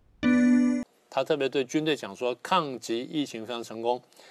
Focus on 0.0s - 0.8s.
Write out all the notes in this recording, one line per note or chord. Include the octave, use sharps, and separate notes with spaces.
B3 D4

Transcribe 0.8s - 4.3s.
他特别对军队讲说，抗击疫情非常成功。